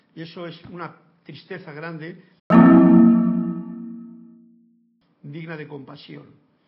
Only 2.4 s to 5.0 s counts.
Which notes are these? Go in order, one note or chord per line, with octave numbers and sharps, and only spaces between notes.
F3 F#3 A#3 C4 E4